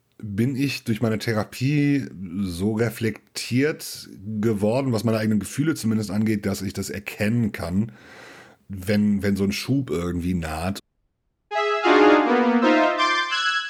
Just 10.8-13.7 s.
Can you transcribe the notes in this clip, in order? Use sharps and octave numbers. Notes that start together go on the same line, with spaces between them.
G#4 E5
D4 D#4 F4 F#4 G#4 F5
A#3 B3
D#4 F4 C5 E5
C6 D6 G6 A6
E6 F#6 G#6